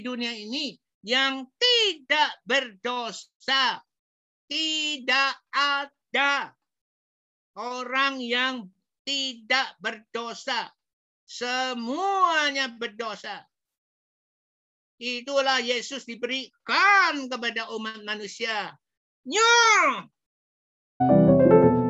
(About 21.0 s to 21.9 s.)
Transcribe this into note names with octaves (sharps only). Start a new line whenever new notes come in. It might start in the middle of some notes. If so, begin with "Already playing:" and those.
Already playing: C3 F#5
E3 G3 D5
C3 C#5
C5
F3
A4
B2 A4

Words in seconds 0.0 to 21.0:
dunia ini yang tidak berdosa. Tidak ada orang yang tidak berdosa. Semuanya berdosa. Itulah Yesus diberikan kepada umat manusia. Nyo!